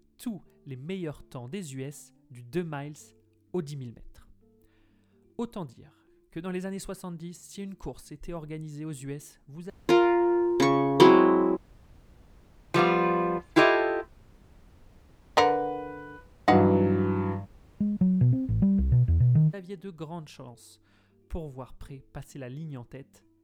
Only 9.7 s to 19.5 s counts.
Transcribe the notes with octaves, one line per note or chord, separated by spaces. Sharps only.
F4 A#4
C#3 C#6
F#3 G#3 C4 E4
F3 G3 B3 F4
E4 F4 G4 A4 D#5
D3 A#4 B4 F#5
G2 E3 F#3 D#4 F5 F#5
G#3
F#3
B2
C4
A1
G3
C2
B2
E2
B2
D#3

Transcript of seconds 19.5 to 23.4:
aviez de grandes chances pour voir Pré passer la ligne en tête